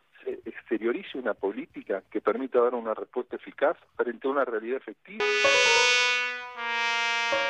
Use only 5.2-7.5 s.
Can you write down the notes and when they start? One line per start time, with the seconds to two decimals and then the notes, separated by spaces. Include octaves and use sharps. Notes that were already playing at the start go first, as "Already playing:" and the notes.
Already playing: B3 G#4
5.44 C#5
5.54 B4
5.66 A#4
5.76 B4
6.57 A#3
7.32 C#5